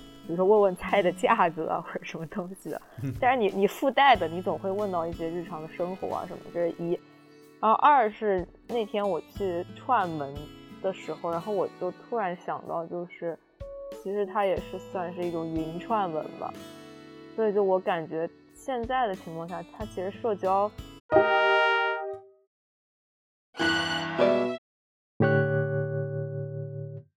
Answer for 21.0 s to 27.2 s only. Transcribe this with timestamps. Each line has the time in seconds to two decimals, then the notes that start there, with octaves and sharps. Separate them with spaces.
21.12 G4 A#4 D#5
23.59 E2 G2 E3 F#6
24.18 B2 G3 G#3 D5 E5
25.20 A2 D3 G4 C#5 F#6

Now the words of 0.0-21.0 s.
比如说问问菜的价格啊或者什么东西的，但是你你附带的你总会问到一些日常的生活啊什么，这是一。然后二是那天我去串门的时候，然后我就突然想到就是。其实它也是算是一种云串门吧，所以就我感觉现在的情况下，它其实社交